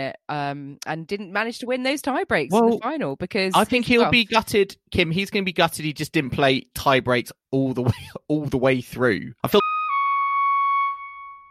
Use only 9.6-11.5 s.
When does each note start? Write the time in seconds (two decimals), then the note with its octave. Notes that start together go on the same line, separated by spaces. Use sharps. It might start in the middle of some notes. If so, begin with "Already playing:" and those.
Already playing: D#6
9.89 C#6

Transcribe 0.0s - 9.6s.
it, um, and didn't manage to win those tie breaks in the final because I think he'll well, be gutted, Kim. He's going to be gutted. He just didn't play tie breaks all the way, all the way through. I feel